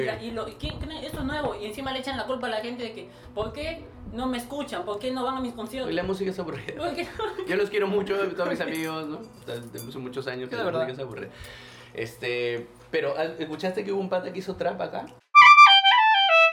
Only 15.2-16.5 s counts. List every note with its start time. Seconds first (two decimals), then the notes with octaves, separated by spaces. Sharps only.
15.34 D6
15.41 B5
15.45 D6
15.56 D6
15.66 G5
15.83 G5
15.91 B5
15.98 A5
16.14 G5
16.29 E5